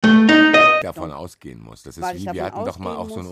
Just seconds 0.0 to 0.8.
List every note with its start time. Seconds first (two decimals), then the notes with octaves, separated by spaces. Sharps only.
0.04 A3
0.29 D#4
0.54 D#5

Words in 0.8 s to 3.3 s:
davon ausgehen muss. Das ist Weil wie, wir hatten doch mal auch so eine muss.